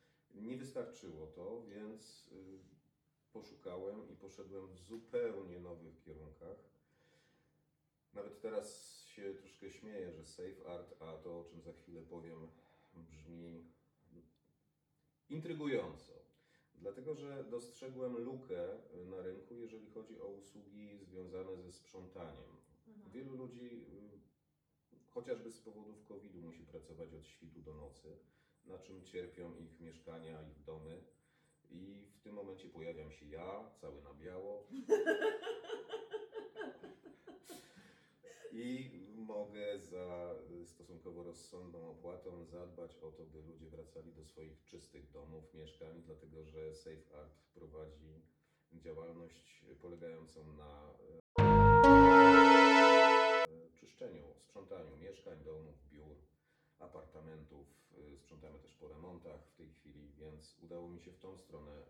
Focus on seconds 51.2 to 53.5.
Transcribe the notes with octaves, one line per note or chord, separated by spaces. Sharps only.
G#1 A#4
C#4 A4 B4 E5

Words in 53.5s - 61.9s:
e, czyszczeniu, sprzątaniu mieszkań, domów, biur, apartamentów. E, Sprzątamy też po remontach w tej chwili, więc udało mi się w tą stronę